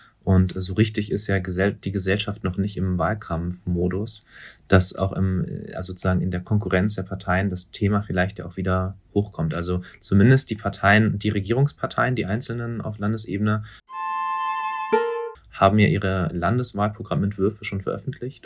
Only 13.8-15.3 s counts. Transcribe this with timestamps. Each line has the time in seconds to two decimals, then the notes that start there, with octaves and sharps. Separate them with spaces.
13.93 A5 C6
14.92 A4 A#4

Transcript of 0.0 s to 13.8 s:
Und so richtig ist ja die Gesellschaft noch nicht im Wahlkampfmodus, dass auch im, also sozusagen in der Konkurrenz der Parteien das Thema vielleicht ja auch wieder hochkommt. Also zumindest die Parteien, die Regierungsparteien, die einzelnen auf Landesebene